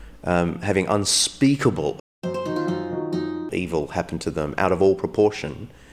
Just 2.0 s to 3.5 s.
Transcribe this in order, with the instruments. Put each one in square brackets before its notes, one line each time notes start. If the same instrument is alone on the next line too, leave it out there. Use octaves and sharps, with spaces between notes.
[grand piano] F#2 [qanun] C5
[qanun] C5
[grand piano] D#3 F#3 [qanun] D#4
[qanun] F4
[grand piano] F#2 [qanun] D#4
[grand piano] D#3 F#3
[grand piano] F#2 [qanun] D#4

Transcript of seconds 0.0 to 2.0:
um, having unspeakable